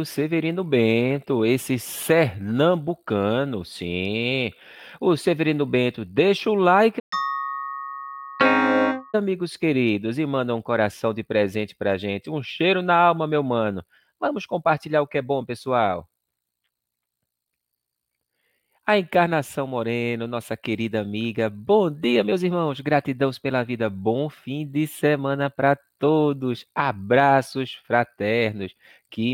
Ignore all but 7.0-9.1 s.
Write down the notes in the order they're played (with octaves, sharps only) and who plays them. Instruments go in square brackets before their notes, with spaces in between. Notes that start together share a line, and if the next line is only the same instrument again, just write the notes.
[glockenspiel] C#6 D#6 A#6
[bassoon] G#2 [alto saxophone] C4 [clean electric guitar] C#4 D#4